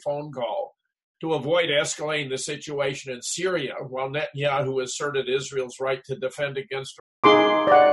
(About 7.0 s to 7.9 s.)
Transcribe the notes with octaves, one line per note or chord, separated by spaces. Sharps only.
D#4 G#4 C6 D6
D5 F#5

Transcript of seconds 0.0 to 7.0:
phone call to avoid escalating the situation in Syria, while Netanyahu asserted Israel's right to defend against